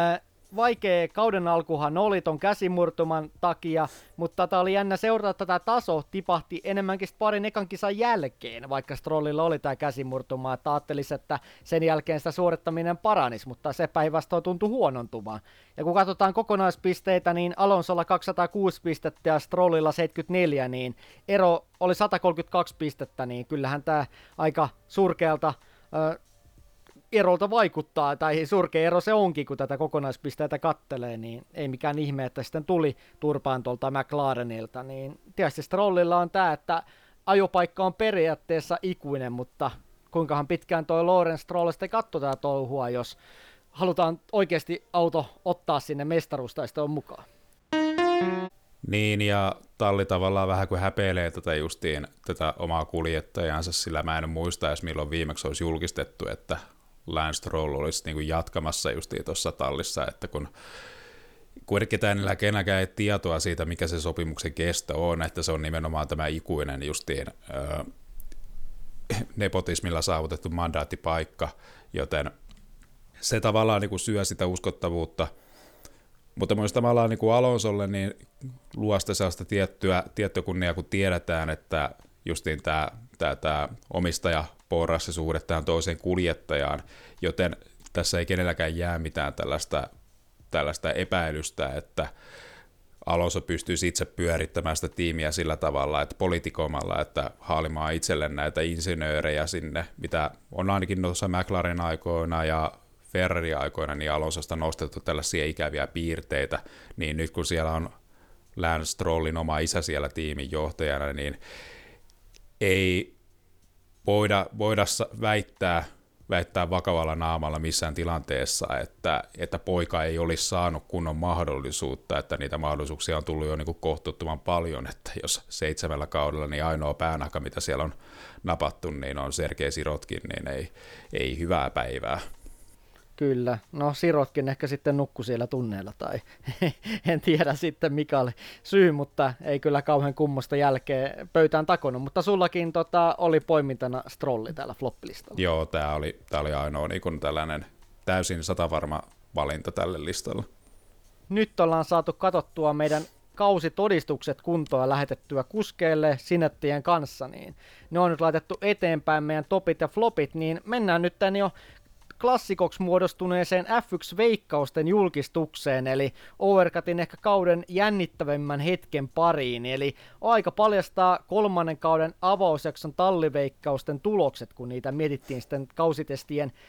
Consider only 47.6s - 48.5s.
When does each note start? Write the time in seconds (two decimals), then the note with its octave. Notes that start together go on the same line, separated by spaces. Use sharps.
47.73 D#4
47.98 F4
48.21 F#3